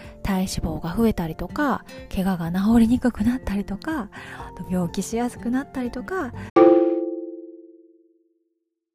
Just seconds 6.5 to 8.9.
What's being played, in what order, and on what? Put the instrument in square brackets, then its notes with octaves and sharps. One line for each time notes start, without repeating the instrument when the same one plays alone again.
[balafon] E4 F4 A4 C5 G5 D6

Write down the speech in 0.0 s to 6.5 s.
体脂肪が増えたりとか怪我が治りにくくなったりとか病気しやすくなったりとか